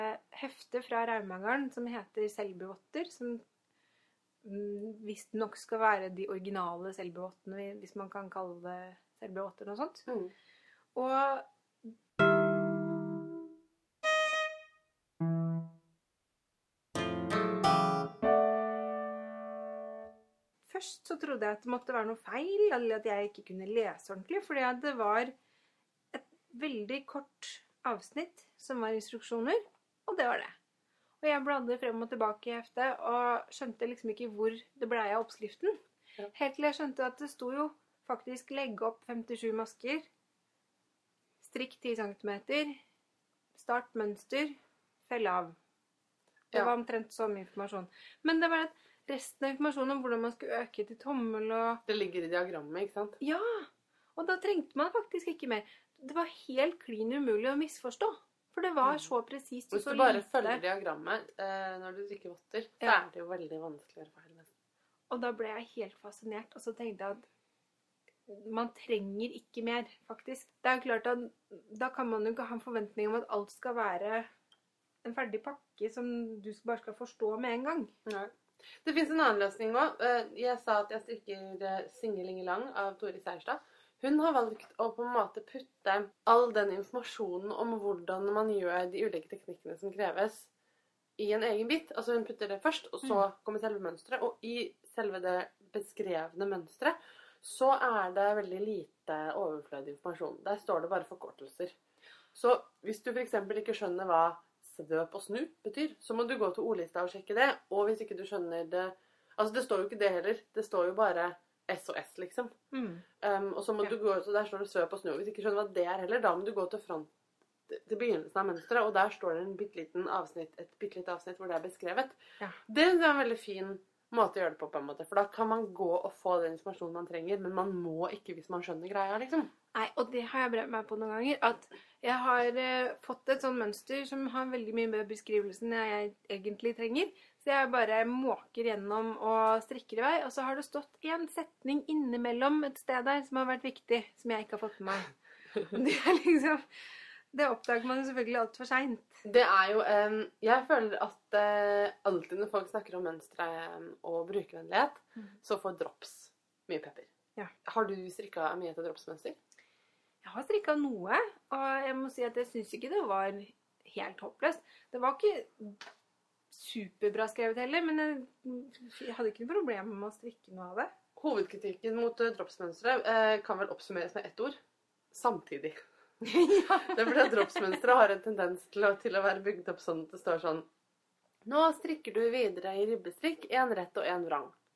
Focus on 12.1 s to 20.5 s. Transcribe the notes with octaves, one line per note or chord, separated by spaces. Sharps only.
D#3 G3 E4 G4 E5 F6
D#5
E3
F2 A2 F3 F4
F3 F#3 G#3 A3
C#3 E3 G4 B4 F5
A3 D5 F#5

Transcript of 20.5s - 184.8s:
først så trodde jeg at det måtte være noe feil, eller at jeg ikke kunne lese ordentlig, fordi det var et veldig kort avsnitt som var instruksjoner, og det var det. Og jeg bladde frem og tilbake i heftet og skjønte liksom ikke hvor det blei av oppskriften. Ja. Helt til jeg skjønte at det sto jo faktisk 'legge opp 57 masker', strikk 10 cm, start mønster, fell av. Det Ja. var omtrent så mye informasjon. Men det var at resten av informasjonen om hvordan man skulle øke til tommel og Det ligger i diagrammet, ikke sant? Ja! Og da trengte man faktisk ikke mer. Det var helt klin umulig å misforstå. For det var så presist og Hvis du bare følger diagrammet eh, når du drikker votter, så er det jo veldig vanskelig å gjøre feil. Og da ble jeg helt fascinert. Og så tenkte jeg at man trenger ikke mer, faktisk. Det er jo klart at Da kan man jo ikke ha en forventning om at alt skal være en ferdig pakke som du bare skal forstå med en gang. Nei. Det fins en annen løsning òg. Jeg sa at jeg strikker eh, Singelingelang av Tori Seierstad. Hun har valgt å på en måte putte all den informasjonen om hvordan man gjør de ulike teknikkene som kreves, i en egen bit. Altså Hun putter det først, og så kommer selve mønsteret. Og i selve det beskrevne mønsteret så er det veldig lite overflødig informasjon. Der står det bare forkortelser. Så hvis du f.eks. ikke skjønner hva svøp og snu betyr, så må du gå til ordlista og sjekke det. Og hvis ikke du skjønner det Altså, det står jo ikke det heller. Det står jo bare SOS, liksom. Mm. Um, og så må Ja. du gå ut, og der står det 'svøp og snø'. Hvis du ikke skjønner hva det er heller, da må du gå til front til begynnelsen av mønsteret, og der står det en bitte liten avsnitt, et bitte lite avsnitt hvor det er beskrevet. Ja. Det er en veldig fin måte å gjøre det på, på en måte. For da kan man gå og få den informasjonen man trenger, men man må ikke hvis man skjønner greia, liksom. Nei, og det har jeg brent meg på noen ganger. At jeg har eh, fått et sånn mønster som har veldig mye med beskrivelsen jeg egentlig trenger. Så jeg bare måker gjennom og strikker i vei. Og så har det stått en setning innimellom et sted der som har vært viktig, som jeg ikke har fått med meg. Det er liksom Det oppdager man jo selvfølgelig altfor seint. Det er jo um, Jeg føler at uh, alltid når folk snakker om mønstre og brukervennlighet, så får drops mye pepper. Ja. Har du strikka mye etter dropsmønster? Jeg har strikka noe, og jeg må si at jeg syns ikke det var helt håpløst. Det var ikke superbra skrevet heller, men jeg, hadde ikke noe problem med å strikke noe av det. Hovedkritikken mot uh, dropsmønsteret eh, kan vel oppsummeres med ett ord. Samtidig. Det er fordi dropsmønsteret har en tendens til å, til å være bygd opp sånn at det står sånn Nå strikker du videre i ribbestrikk, én rett og én vrang.